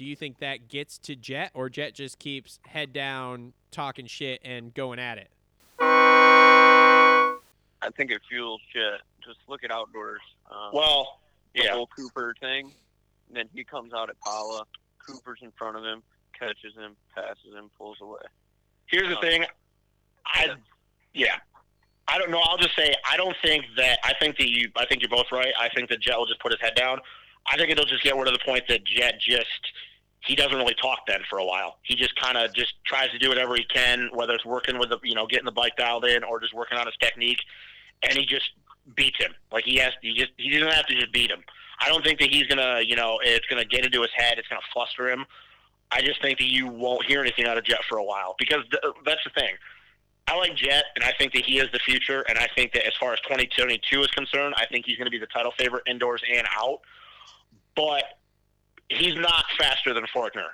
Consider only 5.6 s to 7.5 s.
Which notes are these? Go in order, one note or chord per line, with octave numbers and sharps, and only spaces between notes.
C4 D#4 B4 C#6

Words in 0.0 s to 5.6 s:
Do you think that gets to Jett, or Jett just keeps head down, talking shit and going at it?